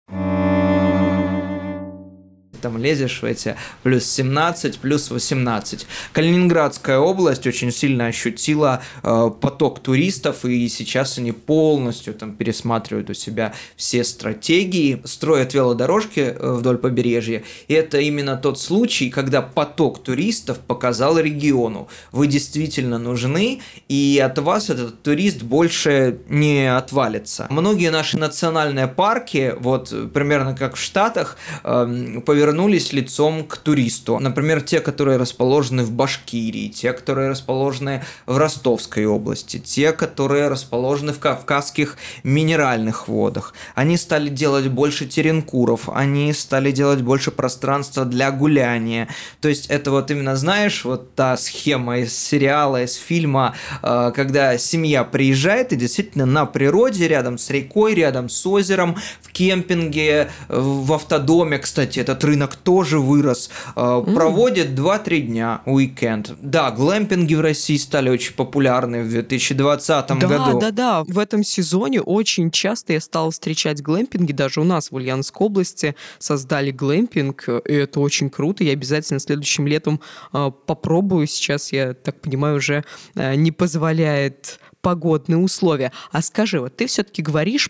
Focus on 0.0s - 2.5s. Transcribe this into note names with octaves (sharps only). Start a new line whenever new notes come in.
F#2 D4